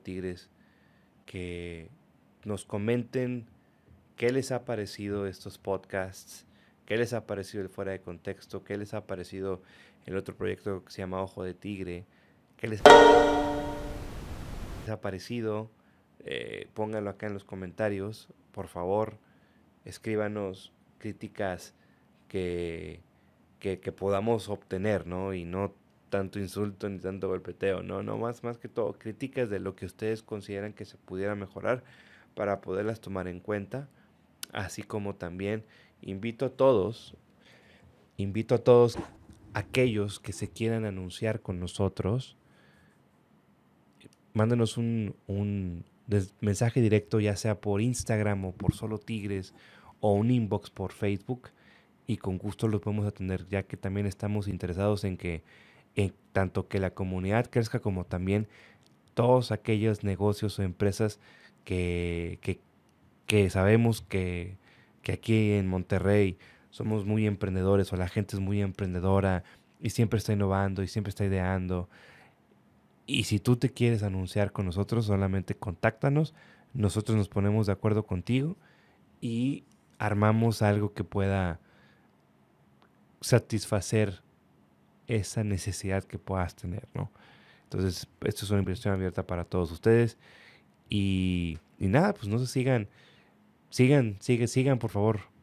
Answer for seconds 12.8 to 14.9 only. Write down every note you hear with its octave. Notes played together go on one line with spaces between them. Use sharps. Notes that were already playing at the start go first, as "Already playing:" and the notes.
D3 A#4